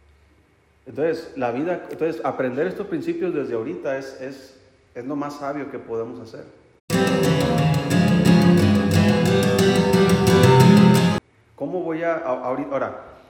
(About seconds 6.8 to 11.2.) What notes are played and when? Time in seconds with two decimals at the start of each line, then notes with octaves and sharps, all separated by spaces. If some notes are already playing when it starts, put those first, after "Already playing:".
6.90 E3 G3 C4
7.07 D#2
7.23 C#3 E3
7.40 D#2
7.58 C#3 E3
7.74 D2
7.90 C#3 F3 G#3 C#4
8.08 D2
8.25 C#3 F3 G#3 C#4
8.42 G2
8.57 E3 G#3 C4
8.75 G2
8.91 E3 G#3 C4
9.08 B2
9.25 G3 B3
9.43 B2
9.59 G3 B3
9.76 E2
9.93 B2 G3 B3
10.09 E2
10.27 B2 G3 B3
10.43 C3
10.60 F3 G#3 C#4
10.77 C3
10.94 F3 G#3 C#4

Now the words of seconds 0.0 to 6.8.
Entonces, la vida, entonces, aprender estos principios desde ahorita es, es, es lo más sabio que podemos hacer.